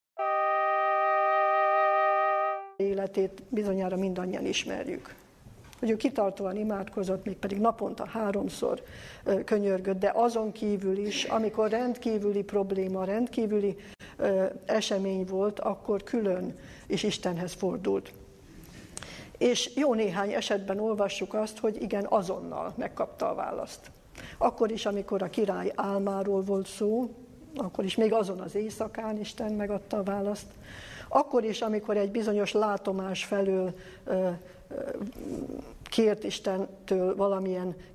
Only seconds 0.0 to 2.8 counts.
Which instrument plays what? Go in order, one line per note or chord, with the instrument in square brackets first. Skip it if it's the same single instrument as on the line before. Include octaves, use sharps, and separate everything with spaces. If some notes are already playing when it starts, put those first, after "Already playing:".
[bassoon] G4 [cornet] D#5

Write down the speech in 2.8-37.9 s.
életét bizonyára mindannyian ismerjük. Hogy ő kitartóan imádkozott, még pedig naponta háromszor könyörgött, de azon kívül is, amikor rendkívüli probléma, rendkívüli esemény volt, akkor külön is Istenhez fordult. És jó néhány esetben olvassuk azt, hogy igen, azonnal megkapta a választ. Akkor is, amikor a király álmáról volt szó, akkor is még azon az éjszakán Isten megadta a választ. Akkor is, amikor egy bizonyos látomás felől ö, ö, kért Istentől valamilyen